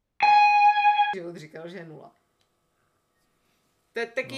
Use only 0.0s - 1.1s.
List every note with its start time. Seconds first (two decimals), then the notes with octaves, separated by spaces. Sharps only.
0.23 G#5